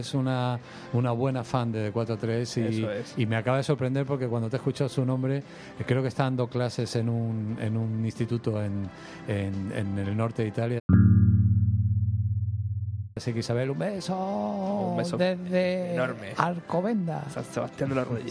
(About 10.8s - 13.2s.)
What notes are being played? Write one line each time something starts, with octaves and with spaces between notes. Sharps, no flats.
F#2 A2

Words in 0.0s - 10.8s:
Es una, una buena fan de 43 y, es. y me acaba de sorprender porque cuando te he escuchado su nombre, eh, creo que está dando clases en un, en un instituto en, en, en el norte de Italia.